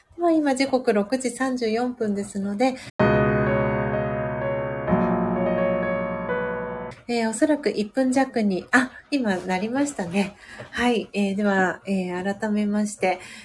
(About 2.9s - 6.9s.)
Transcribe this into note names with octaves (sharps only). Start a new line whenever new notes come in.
C#2 B2 G#3 D#5
C#5
D#5
C#5
A#1 A#2 F#3 D#5
C#5
D#5
C#5
C#5
B4